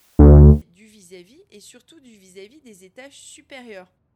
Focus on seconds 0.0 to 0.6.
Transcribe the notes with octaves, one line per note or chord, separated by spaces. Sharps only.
D2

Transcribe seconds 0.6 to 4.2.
du vis-à-vis et surtout du vis-à-vis des étages supérieurs.